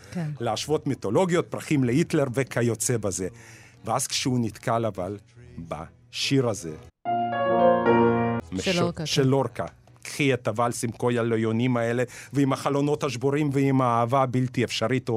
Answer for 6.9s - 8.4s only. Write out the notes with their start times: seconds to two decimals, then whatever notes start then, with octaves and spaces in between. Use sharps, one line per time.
7.05 A#2 F5
7.32 C#5
7.46 F3 A#3
7.59 C5
7.86 A#2 A#4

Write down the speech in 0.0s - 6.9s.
כן. להשוות מיתולוגיות, פרחים להיטלר וכיוצא בזה. ואז כשהוא נתקל אבל בשיר הזה,